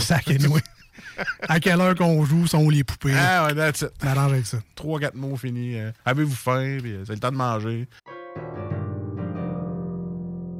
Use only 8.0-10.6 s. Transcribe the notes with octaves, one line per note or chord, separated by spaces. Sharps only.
F4 C5 C#5 B5
D#1 C#4 F#4 E5
G2 G#3 C#4 D5 E7
G2 A#2 D3 D#3 G3 G#3
D3 F3 G3 G#3 A#3 C4
F1 D5 D#5